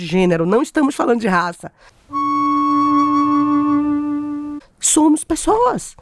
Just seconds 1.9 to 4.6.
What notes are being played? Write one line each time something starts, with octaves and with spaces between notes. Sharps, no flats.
D4 C#6